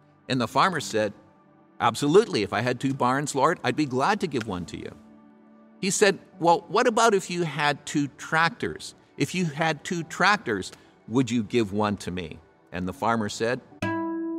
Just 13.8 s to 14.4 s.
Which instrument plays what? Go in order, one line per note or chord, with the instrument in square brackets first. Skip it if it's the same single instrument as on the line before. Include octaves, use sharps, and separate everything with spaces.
[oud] E4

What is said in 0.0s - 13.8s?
And the farmer said, Absolutely. If I had two barns, Lord, I'd be glad to give one to you. He said, Well, what about if you had two tractors? If you had two tractors, would you give one to me? And the farmer said,